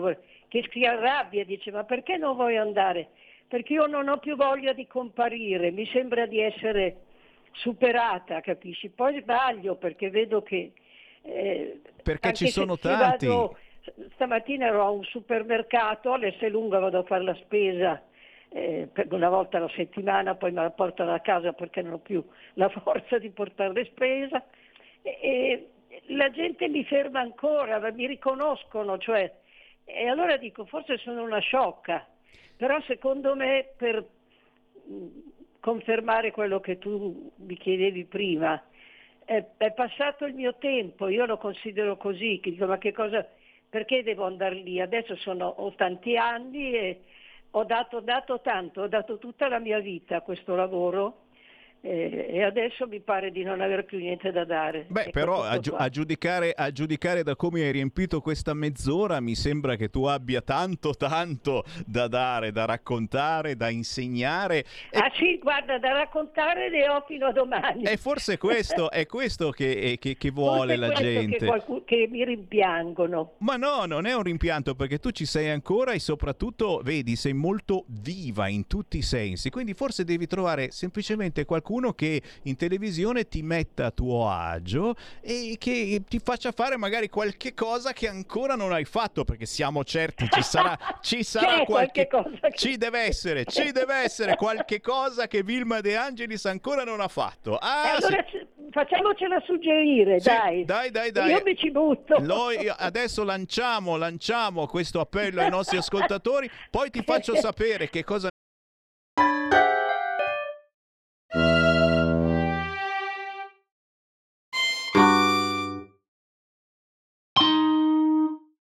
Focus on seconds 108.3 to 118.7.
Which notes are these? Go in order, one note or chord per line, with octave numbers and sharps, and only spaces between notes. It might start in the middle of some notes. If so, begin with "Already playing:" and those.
D4 C#5 B5 A6
G4 G#4 C5 E5 F#5 G6
F5
D5
E2 E5 F6
G4
C6
G2 F#4 D6
D#4 C6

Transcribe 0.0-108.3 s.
vuole- che si arrabbia, dice ma perché non vuoi andare? Perché io non ho più voglia di comparire, mi sembra di essere superata, capisci? Poi sbaglio perché vedo che... eh, Perché ci sono tanti. vado- stamattina ero a un supermercato, all'Esselunga vado a fare la spesa eh, una volta alla settimana, poi me la portano a casa perché non ho più la forza di portare le spesa e, e la gente mi ferma ancora, mi riconoscono, cioè, e allora dico forse sono una sciocca, però secondo me per mh, confermare quello che tu mi chiedevi prima, è, è passato il mio tempo, io lo considero così, dico ma che cosa, perché devo andare lì? Adesso sono, ho tanti anni e ho dato, dato tanto, ho dato tutta la mia vita a questo lavoro eh, e adesso mi pare di non avere più niente da dare. Beh, Ecco, però a, qua. a giudicare, a giudicare da come hai riempito questa mezz'ora, mi sembra che tu abbia tanto, tanto da dare, da raccontare, da insegnare. Ah sì, guarda, da raccontare ne ho fino a domani. E forse questo è questo che, che- che vuole Forse la gente. Che, qualcu- che mi rimpiangono. Ma no, non è un rimpianto perché tu ci sei ancora e soprattutto, vedi, sei molto viva in tutti i sensi. Quindi forse devi trovare semplicemente qualcuno che in televisione ti metta a tuo agio e che ti faccia fare magari qualche cosa che ancora non hai fatto perché siamo certi ci sarà, ci sarà qualche, qualche cosa che- ci deve essere, ci deve essere qualche cosa che Vilma De Angelis ancora non ha fatto. Ah, allora sì. facciamocela suggerire, Sì, dai. dai, dai, dai. Io mi ci butto. Noi adesso lanciamo, lanciamo questo appello ai nostri ascoltatori, poi ti faccio sapere che cosa